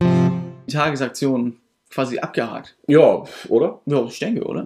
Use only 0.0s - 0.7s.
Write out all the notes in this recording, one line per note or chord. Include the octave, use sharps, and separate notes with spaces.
G#2 C3 F3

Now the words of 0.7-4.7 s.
Tagesaktion quasi abgehakt? Ja, oder? Ja, ich denke, oder?